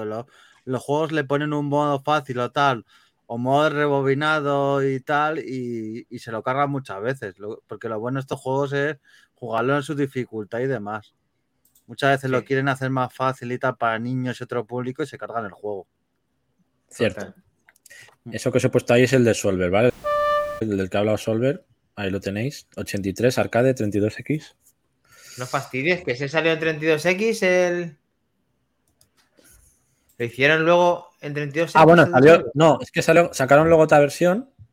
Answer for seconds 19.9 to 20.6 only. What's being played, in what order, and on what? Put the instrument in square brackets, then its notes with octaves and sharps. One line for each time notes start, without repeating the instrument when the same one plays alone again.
[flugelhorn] D5